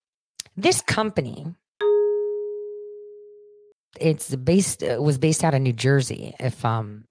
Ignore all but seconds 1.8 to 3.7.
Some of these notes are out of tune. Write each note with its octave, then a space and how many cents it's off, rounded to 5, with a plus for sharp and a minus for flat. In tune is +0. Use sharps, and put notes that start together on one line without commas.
G#4 +0 A#5 -15 D#6 +0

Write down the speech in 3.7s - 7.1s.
it's based uh, was based out of New Jersey, if um,